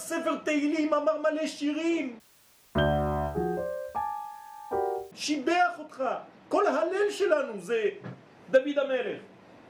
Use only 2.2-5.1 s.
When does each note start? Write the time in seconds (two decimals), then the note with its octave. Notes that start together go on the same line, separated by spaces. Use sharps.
2.75 D2 D4 F#4 D5 G6 G7
3.35 F3 F#4 G#4
3.57 C5 D5
3.95 G#5 A5 D6
4.71 F#4 G4 A#4 D5 G5 B5